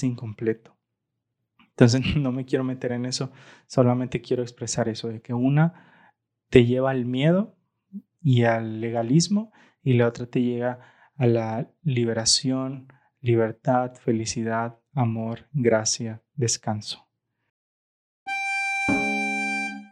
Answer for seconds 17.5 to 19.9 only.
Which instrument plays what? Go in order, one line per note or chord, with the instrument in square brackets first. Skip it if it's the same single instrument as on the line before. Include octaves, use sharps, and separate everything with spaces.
[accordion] G5
[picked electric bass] G#3 C#4